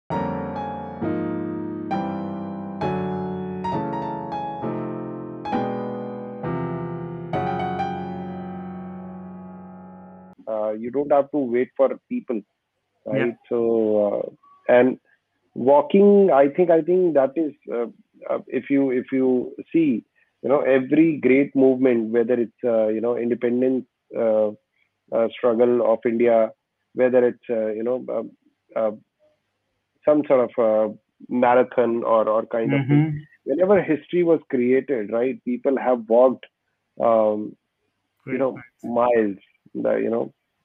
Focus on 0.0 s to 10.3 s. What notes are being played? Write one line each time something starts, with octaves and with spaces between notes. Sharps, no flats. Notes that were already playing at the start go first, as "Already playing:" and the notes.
F2 D3 G3 A#3 C#4 A#5
G#5
G#2 F3 A#3 D#4
G2 E3 G3 C4 G5
F#2 D3 F#3 G#5
A#5
C#3 E3 A3 C#4 A5
A#5
A5
G#5
C3 F3 A3 C4 D#4
G#5
B2 G#3 B3 D4 G5
E2 C3 F3
F#2 C#3 F3 F#5
G5
F#5
G5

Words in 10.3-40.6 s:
Uh, you don't have to wait for people, Yeah. right? So, uh, and walking, I think, I think that is, uh, if you, if you see, you know, every great movement, whether it's, uh, you know, independence, uh, uh, struggle of India, whether it's, uh, you know, um, uh, some sort of uh, marathon or, or kind of thing. hmm Whenever history was created, right, people have walked, um, you know, miles. The, you know,